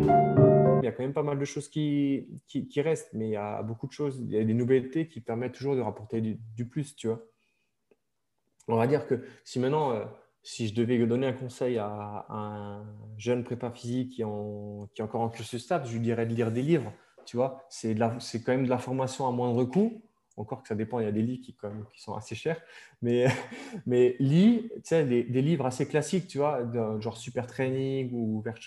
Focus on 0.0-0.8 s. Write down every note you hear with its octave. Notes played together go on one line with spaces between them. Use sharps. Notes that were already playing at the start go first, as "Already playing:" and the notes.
Already playing: D2 D3 G3
F5
D2 D3 G3 D#5
C5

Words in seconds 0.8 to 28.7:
Il y a quand même pas mal de choses qui, restent, mais il y a beaucoup de choses. Il y a des nouveautés qui permettent toujours de rapporter du, du plus, tu vois on va dire que si maintenant, euh, si je devais donner un conseil à, un jeune prépa physique qui, qui est encore en cursus stable, je lui dirais de lire des livres. Tu vois, c'est quand même de la formation à moindre coût. Encore que ça dépend, il y a des livres qui, sont assez chers. Mais, mais sais, des, livres assez classiques, tu vois, genre Super Training ou